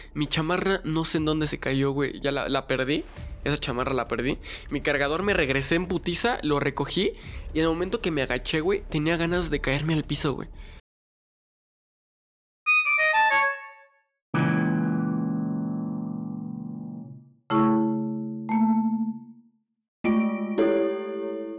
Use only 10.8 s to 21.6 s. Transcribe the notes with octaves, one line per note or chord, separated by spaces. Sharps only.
D#6
D6
D#5
A5
C#5
C#2 A#2 C#3 E3
C#3 A3 E4 G#4 C#6
A3 A#3
G#3 A3 F4 D7
E4 G4 A4 C#5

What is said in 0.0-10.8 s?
Mi chamarra no sé en dónde se cayó, güey. Ya la perdí. Esa chamarra la perdí. Mi cargador me regresé en putiza, lo recogí. Y en el momento que me agaché, güey, tenía ganas de caerme al piso, güey.